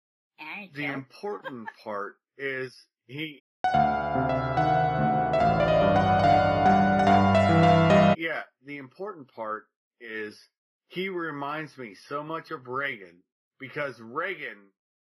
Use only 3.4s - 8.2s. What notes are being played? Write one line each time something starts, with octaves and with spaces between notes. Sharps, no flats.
F#5
D2 F5
C3
E5
D#3 F#5
D2
E5
A1 F5
D5
D#5
G2
F#5
F#5
D3 F5
G3 F#5
F#5
G2 F5
E5
E3
F5
G3 D#5